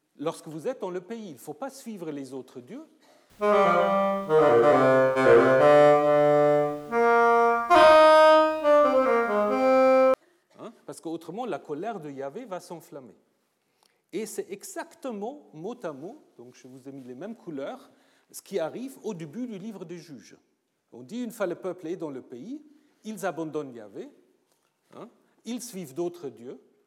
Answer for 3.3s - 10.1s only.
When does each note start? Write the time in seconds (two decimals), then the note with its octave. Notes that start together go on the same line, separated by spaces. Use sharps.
3.42 G#3
3.53 G3
3.65 F3
3.77 G3
4.29 D#3
4.39 D3
4.50 A#2
4.62 D3
4.72 C3
5.16 C3
5.26 A#2
5.37 C3
5.59 D3
6.02 D3
6.89 A#3
7.71 F4
7.76 D#4
8.63 D4
8.84 C4
8.95 C4
9.06 A#3
9.28 G#3
9.50 C4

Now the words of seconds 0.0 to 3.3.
lorsque vous êtes dans le pays. Il ne faut pas suivre les autres dieux,